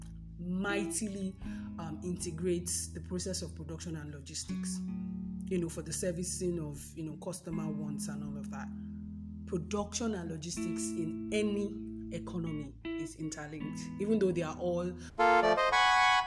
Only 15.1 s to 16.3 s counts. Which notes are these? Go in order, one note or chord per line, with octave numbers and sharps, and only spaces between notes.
A#3 F4 A4
F3 A3 D5
C5 D#5
F#5 G#5 B5 C#6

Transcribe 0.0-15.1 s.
mightily um, integrates the process of production and logistics. You know, for the servicing of you know customer wants and all of that. Production and logistics in any economy is interlinked, even though they are all